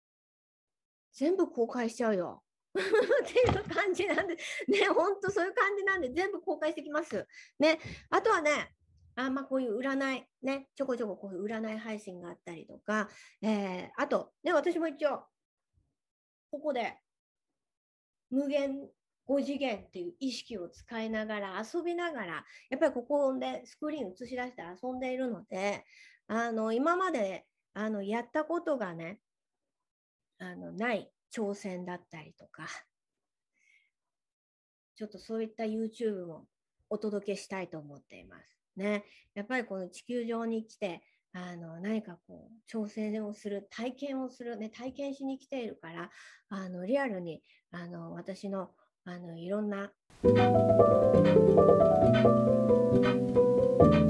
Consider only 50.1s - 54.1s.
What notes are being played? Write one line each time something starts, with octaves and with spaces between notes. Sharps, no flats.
A2 G3 B3 B4
F#5
E5
E5
D5
C5
C5
G2 E3 G3 C5
C5
A4
G4
D5
D5
E5
F#5
B2 A3 E5
D5
C5
B4
C3 G3 B3
B4
C5
E2 D3 A3 D5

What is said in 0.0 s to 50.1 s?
全部公開しちゃうよ。っていう感じなんで、ね、本当そういう感じなんで、全部公開してきます。ね、あとはね、あまあ、こういう占い、ね、ちょこちょここういう占い配信があったりとか、えー、あと、ね、私も一応、ここで無限 5次元っていう意識を使いながら遊びながらやっぱりここでスクリーン映し出して遊んでいるので あの今まであのやったことがねあのない挑戦だったりとか ちょっとそういった YouTube も お届けしたいと思っています。ね、やっぱりこの地球上に来てあの何かこう挑戦をする体験をする、ね、体験しに来ているからあのリアルにあの私のあのいろんな